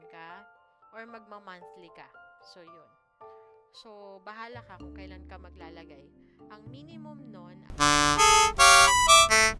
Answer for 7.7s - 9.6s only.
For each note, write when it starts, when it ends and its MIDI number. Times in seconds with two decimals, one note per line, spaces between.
7.80 8.13 50
8.18 8.46 68
8.18 8.46 69
8.59 8.86 67
8.59 8.86 73
8.59 8.86 77
8.87 9.07 83
9.08 9.22 76
9.08 9.22 86
9.30 9.47 57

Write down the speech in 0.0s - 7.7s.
ka, or magma-monthly ka. So, yun. So, bahala ka kung kailan ka maglalagay. Ang minimum nun